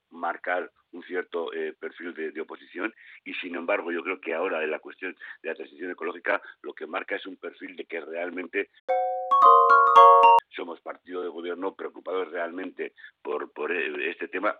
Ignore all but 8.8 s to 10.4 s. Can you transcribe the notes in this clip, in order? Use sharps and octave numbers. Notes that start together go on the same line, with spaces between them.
C5 F#5
C#6
A#4 C#5 F5 C6 D#6
C#6 F6
D#6
A#4 C#5 F5 A#5 C#6
A#5